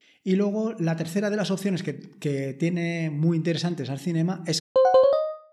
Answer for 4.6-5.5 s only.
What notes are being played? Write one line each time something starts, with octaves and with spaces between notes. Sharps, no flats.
C5
F#5
C5
C#5
D#5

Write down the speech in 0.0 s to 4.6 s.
Y luego la tercera de las opciones que, que tiene muy interesantes al cinema es